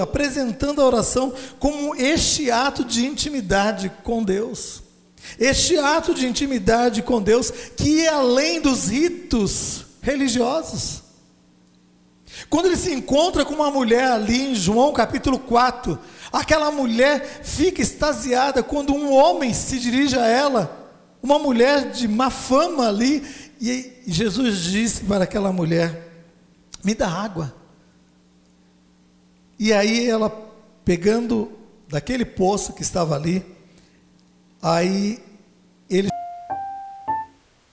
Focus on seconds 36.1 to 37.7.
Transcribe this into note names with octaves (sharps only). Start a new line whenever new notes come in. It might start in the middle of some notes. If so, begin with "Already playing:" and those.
Already playing: F5
G5
A5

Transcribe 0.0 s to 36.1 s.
apresentando a oração como este ato de intimidade com Deus. Este ato de intimidade com Deus que é além dos ritos religiosos. Quando ele se encontra com uma mulher ali em João capítulo 4, aquela mulher fica extasiada quando um homem se dirige a ela, uma mulher de má fama ali, e Jesus disse para aquela mulher: Me dá água. E aí ela, pegando daquele poço que estava ali, aí ele